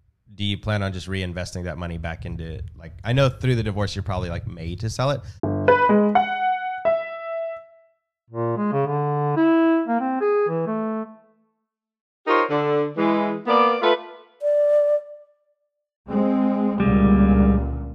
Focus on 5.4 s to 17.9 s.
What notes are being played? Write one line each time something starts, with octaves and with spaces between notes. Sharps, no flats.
G1
B4
G#3
F#5
E5
A#2
G#3
C#3
D3
E4
A#3
C4
G#4
E3
A3
D#4 F4 G4 A#4 C5 C#5
D3
E3 G#3
A#3 B3 D5
A3 F4 B4
D5
G#3 C4
C#2 A#2 D3 G3 G#3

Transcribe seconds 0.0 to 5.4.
do you plan on just reinvesting that money back into like I know through the divorce you're probably like made to sell it.